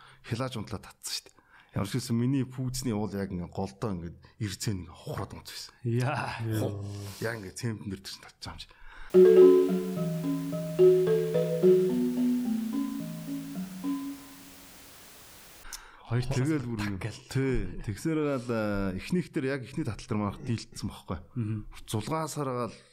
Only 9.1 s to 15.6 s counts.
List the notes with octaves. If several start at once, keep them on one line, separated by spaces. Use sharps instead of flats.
F#3 F#4
A4
F#4
C#4
F#3
E3
C#4
E3
E3 F#4
E3 A4
E3 B4
F#3 F#4
B3
B3
A3
C#4
E3
C#4
F#3
C#4